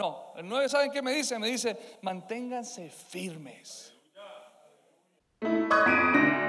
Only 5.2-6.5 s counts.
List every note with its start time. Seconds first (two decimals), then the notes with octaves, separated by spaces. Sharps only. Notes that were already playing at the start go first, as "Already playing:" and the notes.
5.42 A3 E4
5.70 D#5 B5 C#6 D#6 F#6 G#6
5.86 F2 D7 D#7
6.13 D2 D4 A#6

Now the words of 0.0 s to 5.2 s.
No, el 9 ¿saben qué me dice? Me dice, manténganse firmes.